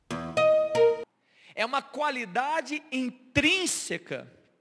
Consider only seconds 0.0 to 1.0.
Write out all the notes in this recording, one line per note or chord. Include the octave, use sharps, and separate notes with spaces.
E2
D#5
A#4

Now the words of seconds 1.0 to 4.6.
É uma qualidade intrínseca